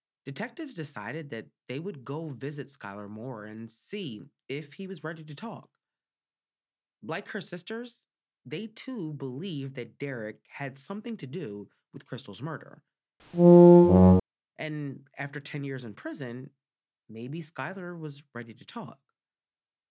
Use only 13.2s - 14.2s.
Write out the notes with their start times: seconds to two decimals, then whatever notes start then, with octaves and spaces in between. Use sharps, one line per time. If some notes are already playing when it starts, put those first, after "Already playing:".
13.36 F3
13.87 F#2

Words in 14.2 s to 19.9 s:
And after 10 years in prison, maybe Skylar was ready to talk.